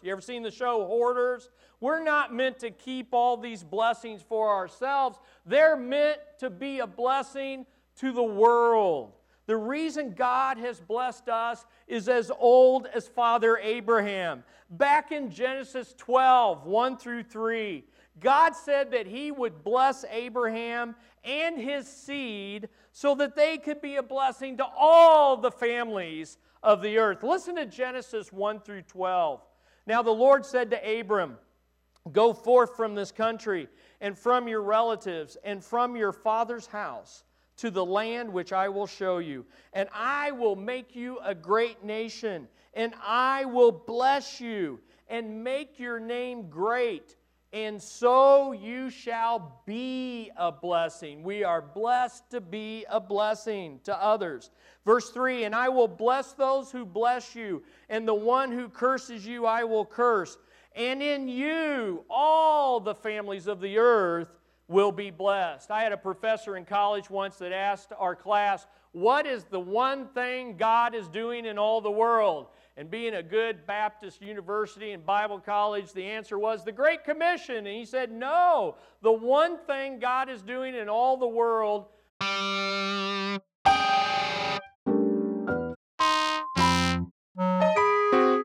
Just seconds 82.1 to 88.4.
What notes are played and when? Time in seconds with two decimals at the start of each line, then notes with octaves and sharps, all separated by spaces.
82.21 G3
83.66 G3 G#4 G5
84.86 G3 A3 C#4 D4 G4 A#4
85.47 E2 B4 D5 F#5 F6
86.00 D#4 C6
86.56 F2 C4 F#4 B5
87.38 F#3
87.60 D#5 A5
87.76 G#4 B5 B6 D7
88.12 C4 F#4